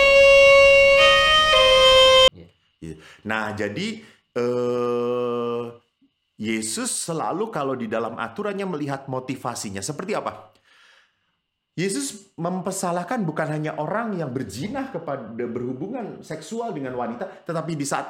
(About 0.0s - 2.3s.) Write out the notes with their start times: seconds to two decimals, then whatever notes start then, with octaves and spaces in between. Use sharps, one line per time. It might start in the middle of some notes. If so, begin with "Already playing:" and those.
Already playing: C#5
0.98 D#5
1.52 C5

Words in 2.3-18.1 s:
Iya. Gitu. Nah, jadi eh Yesus selalu kalau di dalam aturannya melihat motivasinya seperti apa? Yesus mempersalahkan bukan hanya orang yang berjinah kepada berhubungan seksual dengan wanita, tetapi di saat